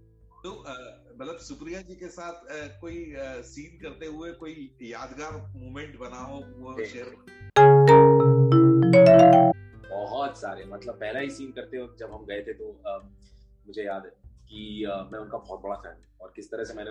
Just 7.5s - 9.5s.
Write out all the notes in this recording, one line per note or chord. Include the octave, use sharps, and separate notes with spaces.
C#3 G#4 G#5
C#4 A#4 A#5
C3
E4
F3
C#5
E5
E4
F5
G5